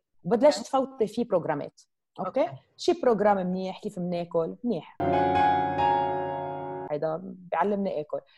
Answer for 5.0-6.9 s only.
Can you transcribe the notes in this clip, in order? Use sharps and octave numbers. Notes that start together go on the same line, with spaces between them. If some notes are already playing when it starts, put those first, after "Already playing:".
Already playing: F#2 D3 F3 F5 G5
F#5 G#5
F#5 G#5
G#5 A#5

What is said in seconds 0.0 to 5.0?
وبتبلش. تفوتي فيه بروجرامات أوكي؟ شي program منيح كيف بناكل منيح.